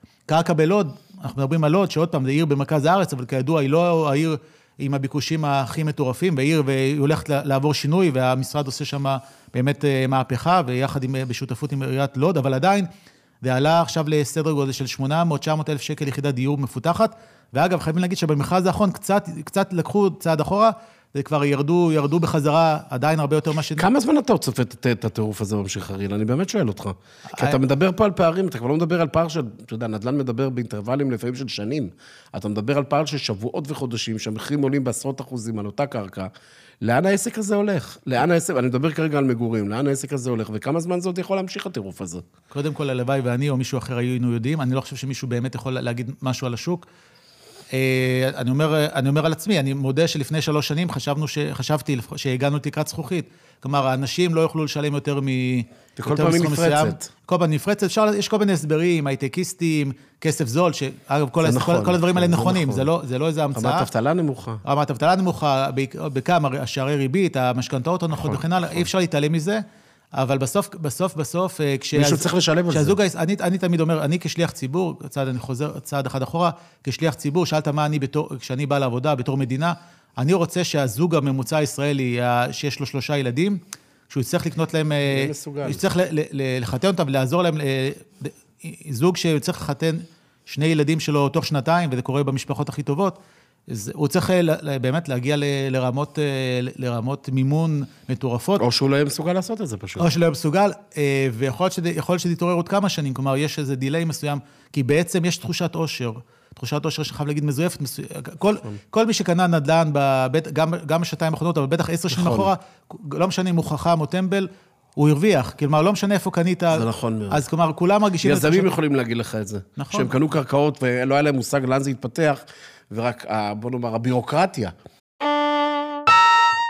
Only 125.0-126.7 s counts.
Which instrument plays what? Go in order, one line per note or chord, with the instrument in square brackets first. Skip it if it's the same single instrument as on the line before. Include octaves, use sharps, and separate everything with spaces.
[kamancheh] D4
[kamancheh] A#5 [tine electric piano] E6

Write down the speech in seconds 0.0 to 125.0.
קרקע בלוד, אנחנו מדברים על לוד, שעוד פעם, זו עיר במרכז הארץ, אבל כידוע, היא לא העיר עם הביקושים הכי מטורפים, ועיר, והיא הולכת לעבור שינוי, והמשרד עושה שם באמת אה, מהפכה, ויחד עם, אה, בשותפות עם עיריית לוד, אבל עדיין, זה עלה עכשיו לסדר גודל של 800-900 אלף שקל יחידת דיור מפותחת. ואגב, חייבים להגיד שבמכרז האחרון קצת, קצת לקחו צעד אחורה, זה כבר ירדו, ירדו בחזרה, עדיין הרבה יותר ממה ש... כמה זמן אתה עוד צופה את- הטירוף הזה ממשיך, אריאל? אני באמת שואל אותך. כי אה, אתה מדבר פה על פערים, אתה כבר לא מדבר על פער של, אתה יודע, נדל"ן מדבר באינטרוולים לפעמים של שנים. אתה מדבר על פער של שבועות וחודשים, שהמחירים עולים בעשרות אחוזים על אותה קרקע. לאן העסק הזה הולך? לאן העסק, אני מדבר כרגע על מגורים, לאן העסק הזה הולך, וכמה זמן זה עוד יכול להמשיך הטירוף הזה? קודם כל, הלוואי ואני או מישהו אחר היינו יודעים, אני לא חושב שמישהו באמת יכול להגיד משהו על השוק. אה, אני אומר, אני אומר על עצמי, אני מודה שלפני שלוש שנים חשבנו, ש, חשבתי שהגענו לתקרת זכוכית. כלומר, האנשים לא יוכלו לשלם יותר מ... יותר פעם נפרצת. כל פעם נפרצת, אפשר, יש כל מיני הסברים, הייטקיסטים, כסף זול, שאגב, כל, הס- נכון, כל, כל הדברים האלה זה נכונים, נכון. זה לא, זה לא איזה המצאה. רמת אבטלה נמוכה. רמת אבטלה נמוכה, בכמה, שערי ריבית, המשכנתאות הנוחות נכון, וכן הלאה, אי אפשר להתעלם מזה, אבל בסוף, בסוף, בסוף, אה, כשה- מישהו צריך לשלם על זה. כשהזוג, אני, אני תמיד אומר, אני כשליח ציבור, צעד, אני חוזר צעד אחד אחורה, כשליח ציבור, שאלת מה אני בתור, כשאני בא לעבודה, בתור מדינה, אני רוצה שהזוג הממוצע הישראלי, שיש לו שלושה ילדים, שהוא יצטרך לקנות להם, אה, יהיה מסוגל. יצטרך לחתן אותם ולעזור להם, אה, זוג שצריך לחתן שני ילדים שלו תוך שנתיים, וזה קורה במשפחות הכי טובות, אז הוא צריך אה, באמת להגיע ל- לרמות, אה, ל- לרמות מימון מטורפות. או שהוא לא יהיה מסוגל לעשות את זה פשוט. או שלא יהיה מסוגל, אה, ויכול להיות שזה, יתעורר עוד כמה שנים, כלומר, יש איזה דיליי מסוים, כי בעצם יש תחושת עושר, תחושת עושר שאני חייב להגיד מזויפת, מסוים, כל, כל מי שקנה נדל"ן, בבית, גם, גם בשנתיים האחרונות, אבל בטח עשר שנים נכון. אחורה, לא משנה אם הוא חכם או טמבל, הוא הרוויח, כלומר, לא משנה איפה קנית. זה נכון מאוד. אז כלומר, כולם מרגישים... יזמים התחושות- יכולים להגיד לך את זה. נכון. שהם קנו קרקעות ולא היה להם מושג לאן זה יתפתח, ורק, ה- בוא נאמר, הבירוקרטיה